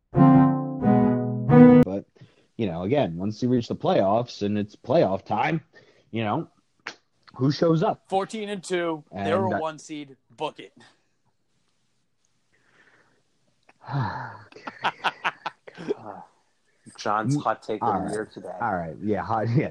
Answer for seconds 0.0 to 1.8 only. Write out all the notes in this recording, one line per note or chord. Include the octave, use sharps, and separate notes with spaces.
D3 F3 C4
B2 G#3 B3
D#3 B3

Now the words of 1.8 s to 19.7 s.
But you know, again, once you reach the playoffs and it's playoff time, you know, who shows up? 14 and 2. And They're a that- uh, one seed. Book it. John's hot take of All the year today. All right, yeah, hot, yeah.